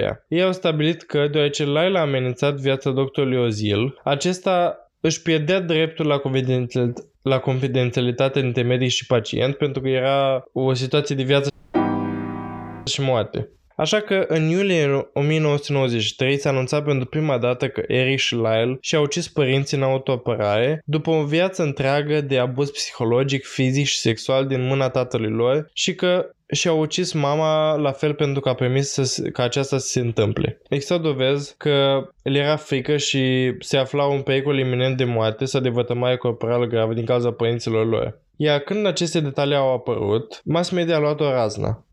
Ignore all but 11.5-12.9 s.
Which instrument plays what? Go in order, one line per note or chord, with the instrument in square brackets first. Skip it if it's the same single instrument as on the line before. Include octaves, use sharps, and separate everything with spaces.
[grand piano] G#2 E3 G3 B3 D#4 G5